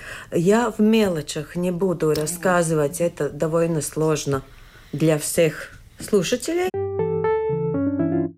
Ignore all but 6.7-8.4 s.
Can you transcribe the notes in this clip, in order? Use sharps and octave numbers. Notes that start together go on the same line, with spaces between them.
G2 G4
E3 A4
D2 A4
C#3 E3
G2 C#4
D4
E3 E4
F4